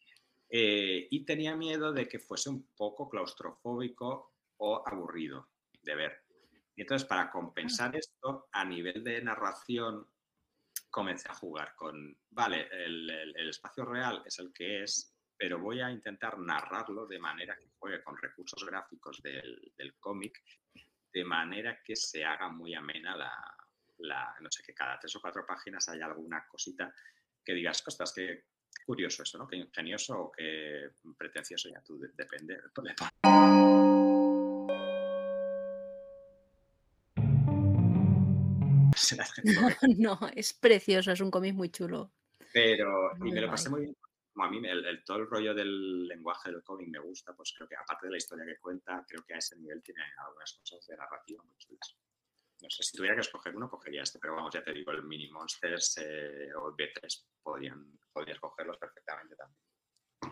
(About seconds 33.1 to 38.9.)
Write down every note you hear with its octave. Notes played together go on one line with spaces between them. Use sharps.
G3 D4 C5 G5 A#5
C#5
B1 A2 C#3
G2 D4
A#2 F3
G2 C#3 F#3 G3
C#3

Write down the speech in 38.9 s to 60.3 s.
No, no, es precioso, es un cómic muy chulo. Pero, y me lo pasé muy bien como a mí el, todo el rollo del lenguaje del cómic me gusta, pues creo que aparte de la historia que cuenta, creo que a ese nivel tiene algunas cosas de narrativa muy chulas. No sé, si tuviera que escoger uno, cogería este, pero vamos, ya te digo, el Mini Monsters eh, o el B3 podrían, podrías cogerlos perfectamente también.